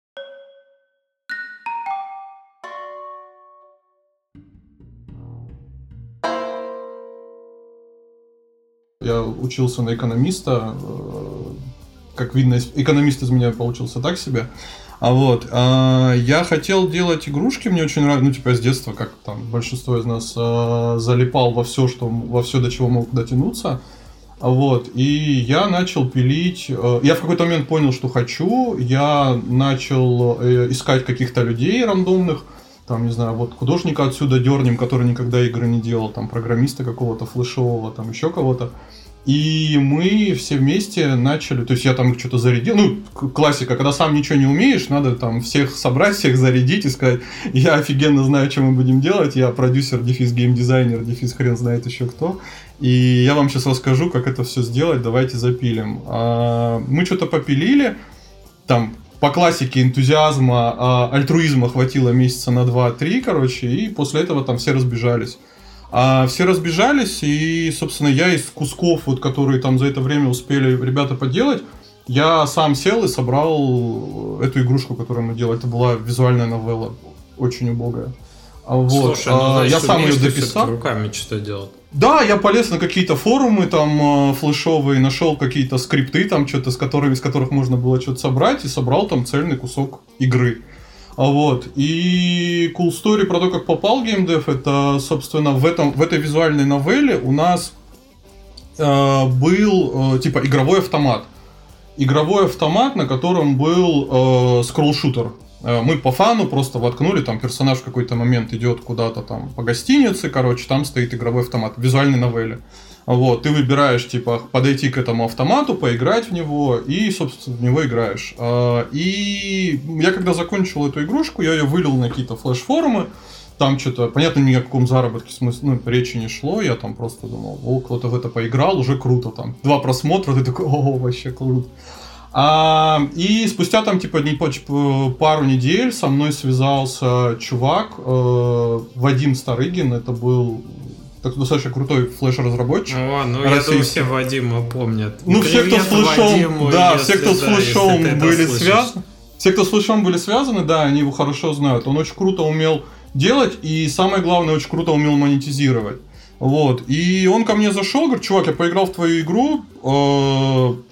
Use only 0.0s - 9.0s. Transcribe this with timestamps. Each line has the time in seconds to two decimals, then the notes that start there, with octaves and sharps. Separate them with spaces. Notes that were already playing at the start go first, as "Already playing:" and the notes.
0.17 C#5
1.30 F#6 A#6
1.66 A#5
1.86 G5 D6
2.63 F#4 D5 C6 C#6
4.35 D4
4.54 A3
4.80 A#1
5.08 D#1
5.49 C2
5.91 A#2
6.24 A#3 E4 C5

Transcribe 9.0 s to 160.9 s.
Я учился на экономиста. Uh, как видно, экономист из меня получился так себе. А вот, uh, я хотел делать игрушки, мне очень нравится, ну, типа, с детства, как там большинство из нас uh, залипал во все, что, во все, до чего мог дотянуться. Вот, и я начал пилить, э, я в какой-то момент понял, что хочу, я начал э, искать каких-то людей рандомных, там, не знаю, вот художника отсюда дернем, который никогда игры не делал, там, программиста какого-то флешового, там, еще кого-то. И мы все вместе начали, то есть я там что-то зарядил, ну, классика, когда сам ничего не умеешь, надо там всех собрать, всех зарядить и сказать, я офигенно знаю, что мы будем делать, я продюсер, дефис геймдизайнер, дефис хрен знает еще кто, и я вам сейчас расскажу, как это все сделать, давайте запилим. А, мы что-то попилили, там по классике энтузиазма, а, альтруизма хватило месяца на 2-3, короче, и после этого там все разбежались. А все разбежались, и, собственно, я из кусков, вот, которые там за это время успели ребята поделать, я сам сел и собрал эту игрушку, которую мы делали. Это была визуальная новелла, очень убогая. А вот. Слушай, ну, значит, я сам ее дописал. руками что делать. Да, я полез на какие-то форумы там э, флешовые, нашел какие-то скрипты там что-то, с которыми, из которых можно было что-то собрать, и собрал там цельный кусок игры. А вот. И cool story про то, как попал геймдев, это, собственно, в, этом, в этой визуальной новелле у нас э, был, э, типа, игровой автомат. Игровой автомат, на котором был э, скролл-шутер. Э, мы по фану просто воткнули, там персонаж в какой-то момент идет куда-то там по гостинице, короче, там стоит игровой автомат, визуальной новелле. Вот, ты выбираешь, типа, подойти к этому автомату, поиграть в него, и, собственно, в него играешь. А, и я когда закончил эту игрушку, я ее вылил на какие-то флеш-форумы, там что-то, понятно, ни о каком заработке смысл, ну, речи не шло, я там просто думал, о, кто-то в это поиграл, уже круто, там, два просмотра, ты такой, о, вообще круто. А, и спустя там типа не, пару недель со мной связался чувак э, Вадим Старыгин, это был так, достаточно крутой флеш-разработчик. О, ну российский. я думаю, все Вадима помнят. Ну, все, кто с флешом, да, все, кто с флешом были связаны, все, кто с флешом были связаны, да, они его хорошо знают. Он очень круто умел делать и, самое главное, очень круто умел монетизировать. Вот. И он ко мне зашел, говорит, чувак, я поиграл в твою игру, э,